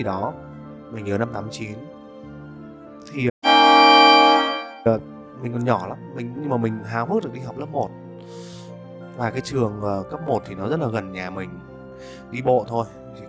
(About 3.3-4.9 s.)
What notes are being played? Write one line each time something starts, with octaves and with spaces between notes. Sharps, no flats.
A#3 C#4 D#4 G5